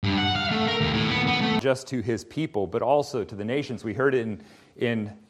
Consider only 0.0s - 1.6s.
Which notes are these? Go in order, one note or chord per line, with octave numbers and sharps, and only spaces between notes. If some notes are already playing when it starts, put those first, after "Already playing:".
G2
F#5
F5
A3
A#4
D#2
A2
B3
B3
A3